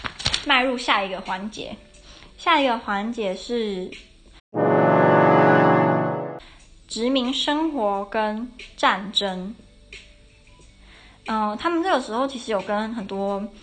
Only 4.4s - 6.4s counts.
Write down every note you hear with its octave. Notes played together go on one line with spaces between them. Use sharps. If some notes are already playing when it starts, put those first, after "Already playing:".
A#2 C#3 E3 F#3 G#3 D4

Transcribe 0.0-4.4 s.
迈入下一个环节，下一个环节是